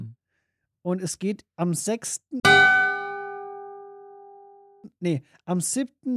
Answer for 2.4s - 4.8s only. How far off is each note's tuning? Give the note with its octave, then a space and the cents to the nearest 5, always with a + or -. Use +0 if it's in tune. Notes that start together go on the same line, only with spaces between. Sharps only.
G4 +35 F#5 +35